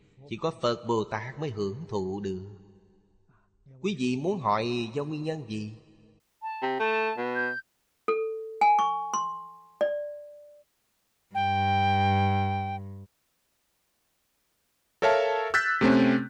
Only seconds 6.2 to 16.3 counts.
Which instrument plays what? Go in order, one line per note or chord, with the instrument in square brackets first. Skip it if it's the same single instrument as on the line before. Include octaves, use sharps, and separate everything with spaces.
[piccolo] A5
[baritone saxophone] C3
[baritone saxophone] A3 [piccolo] A5
[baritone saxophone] B2
[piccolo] G6
[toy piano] A4
G#5
C#6
C6
D5
[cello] G2 [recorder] G5
[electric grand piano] A4 A#4 C#5 E5 F5 A5
E6 F#6 G6 A6 B6
C3 A3 C4 C#4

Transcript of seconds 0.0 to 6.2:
Chỉ có Phật Bồ Tát mới hưởng thụ được. Quý vị muốn hỏi do nguyên nhân gì?